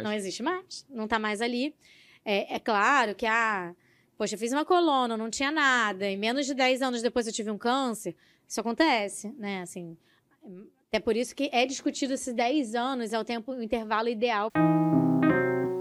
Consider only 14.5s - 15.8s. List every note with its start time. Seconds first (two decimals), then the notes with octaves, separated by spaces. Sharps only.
14.55 E3 D#4
14.93 C3
15.23 D#4
15.30 F#3 C4